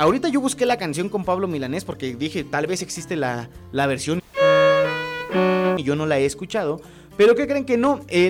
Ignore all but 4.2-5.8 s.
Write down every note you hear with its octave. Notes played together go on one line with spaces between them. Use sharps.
D#3 C#5
B4
F#3 D4